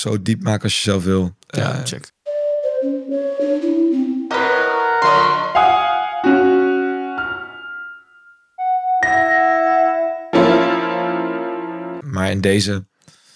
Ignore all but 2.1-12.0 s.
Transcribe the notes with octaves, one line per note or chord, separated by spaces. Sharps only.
D5
C5
C#4
C#5
D4
E4
C4
A2 G4 A#4 B4 D#5 F#5 A#5
D3 F3 A3 D#5 C6
F5 F#5 G#5 D#6
C#4 F#4
F6
F#5
E4 A#6
F3 A#3 C#4 E4 F4